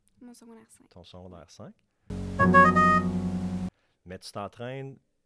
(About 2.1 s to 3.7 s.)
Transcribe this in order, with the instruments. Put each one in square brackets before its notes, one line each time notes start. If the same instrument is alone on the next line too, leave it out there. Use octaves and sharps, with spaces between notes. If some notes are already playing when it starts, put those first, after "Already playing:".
Already playing: [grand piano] F#1 F#2
[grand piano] F#2 F3 B3 F#4 [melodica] C#5
[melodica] C#5
D#5
D#5